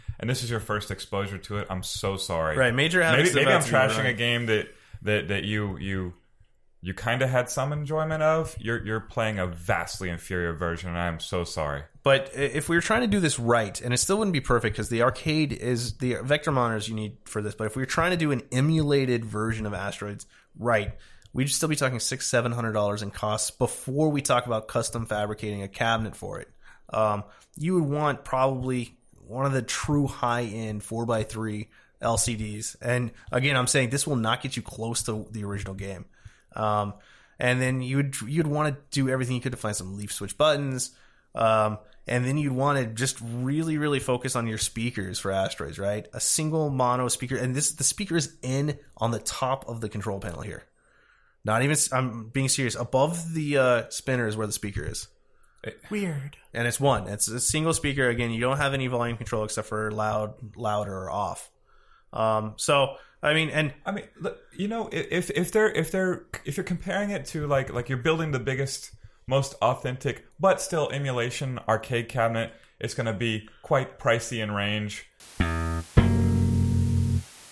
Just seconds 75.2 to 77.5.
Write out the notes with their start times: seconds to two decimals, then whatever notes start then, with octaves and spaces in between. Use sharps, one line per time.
75.40 E2
75.97 F1 F#2 A#3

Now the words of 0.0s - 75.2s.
and this is your first exposure to it, I'm so sorry. Right, Major Maybe, maybe I'm trashing right. a game that that that you you you kind of had some enjoyment of. You're you're playing a vastly inferior version, and I am so sorry. But if we were trying to do this right, and it still wouldn't be perfect because the arcade is the vector monitors you need for this. But if we were trying to do an emulated version of Asteroids right, we'd still be talking six, seven hundred dollars in costs before we talk about custom fabricating a cabinet for it. Um, you would want probably one of the true high end four x three LCDs. And again, I'm saying this will not get you close to the original game. Um, and then you'd you'd want to do everything you could to find some leaf switch buttons. Um, and then you'd want to just really, really focus on your speakers for asteroids, right? A single mono speaker, and this the speaker is in on the top of the control panel here. Not even I'm being serious. Above the uh, spinner is where the speaker is Weird. and it's one. It's a single speaker. Again, you don't have any volume control except for loud, louder, or off. Um, so I mean, and I mean, you know, if if they're if they're if you're comparing it to like like you're building the biggest, most authentic, but still emulation arcade cabinet, it's going to be quite pricey in range,